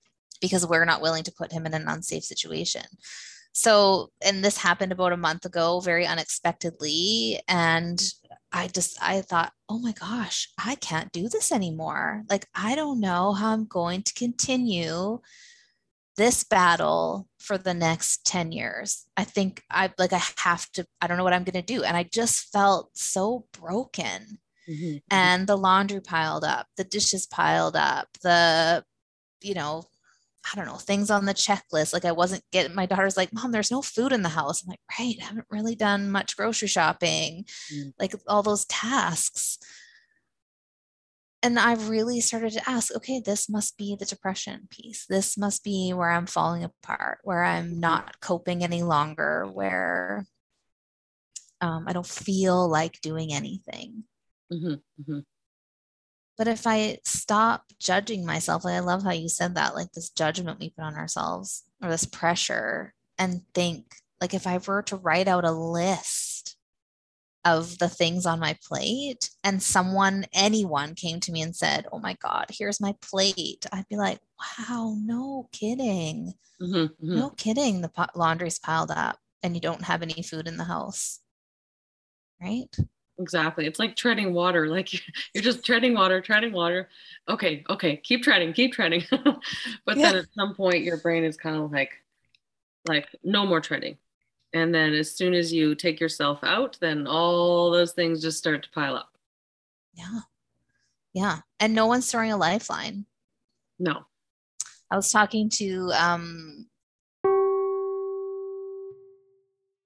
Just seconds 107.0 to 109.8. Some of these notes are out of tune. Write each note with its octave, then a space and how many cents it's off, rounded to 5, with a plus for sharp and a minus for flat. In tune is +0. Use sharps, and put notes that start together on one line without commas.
G4 -20 C#6 +0